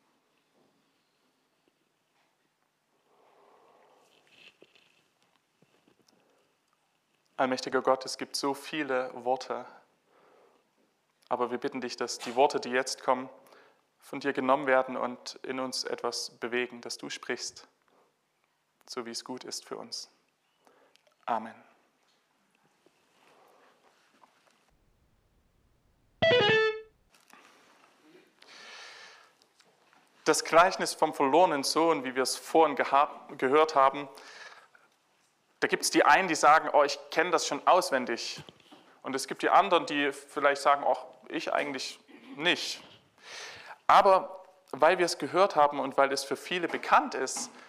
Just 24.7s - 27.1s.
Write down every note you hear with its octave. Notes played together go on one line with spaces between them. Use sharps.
E5
B4
G#4
A4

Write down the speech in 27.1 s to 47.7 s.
Das Gleichnis vom verlorenen Sohn, wie wir es vorhin gehört haben, da gibt es die einen, die sagen, oh, ich kenne das schon auswendig. Und es gibt die anderen, die vielleicht sagen, auch ich eigentlich nicht. Aber weil wir es gehört haben und weil es für viele bekannt ist,